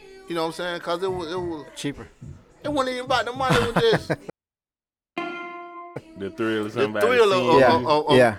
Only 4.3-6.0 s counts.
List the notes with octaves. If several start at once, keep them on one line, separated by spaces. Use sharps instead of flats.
F4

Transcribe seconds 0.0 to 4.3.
You know what I'm saying? Cause it was, it was, cheaper. it wasn't even about the money. It was just